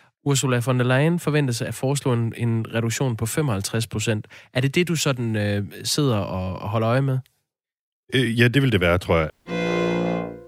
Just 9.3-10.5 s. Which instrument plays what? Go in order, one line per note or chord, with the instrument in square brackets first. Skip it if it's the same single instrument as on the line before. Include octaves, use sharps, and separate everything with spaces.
[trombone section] A#1 [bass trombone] F3 [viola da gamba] F4 B4 C5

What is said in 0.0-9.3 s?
Ursula von der Leyen forventes at foreslå en, en reduktion på 55%. Er det det, du sådan øh, sidder og, og holder øje med? Øh, ja, det vil det være, tror jeg.